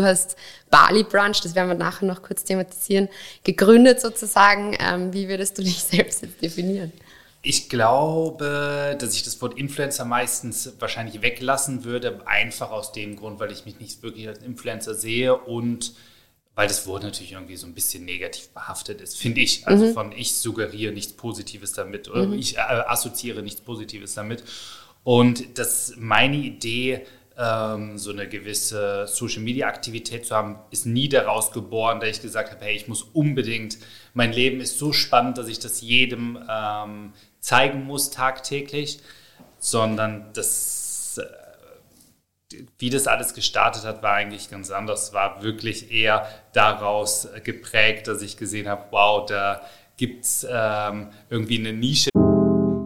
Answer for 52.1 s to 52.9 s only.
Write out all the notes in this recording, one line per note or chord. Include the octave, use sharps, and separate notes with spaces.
F2 C3 G#3 C4 D#4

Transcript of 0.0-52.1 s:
hast Bali Brunch, das werden wir nachher noch kurz thematisieren, gegründet sozusagen. Ähm, wie würdest du dich selbst jetzt definieren? Ich glaube, dass ich das Wort Influencer meistens wahrscheinlich weglassen würde, einfach aus dem Grund, weil ich mich nicht wirklich als Influencer sehe und weil das Wort natürlich irgendwie so ein bisschen negativ behaftet ist, finde ich. Also mhm. von ich suggeriere nichts Positives damit oder mhm. ich äh, assoziiere nichts Positives damit. Und das meine Idee, ähm, so eine gewisse Social-Media-Aktivität zu haben, ist nie daraus geboren, dass ich gesagt habe, hey, ich muss unbedingt, mein Leben ist so spannend, dass ich das jedem ähm, zeigen muss tagtäglich, sondern das wie das alles gestartet hat, war eigentlich ganz anders. War wirklich eher daraus geprägt, dass ich gesehen habe, wow, da gibt es ähm, irgendwie eine Nische.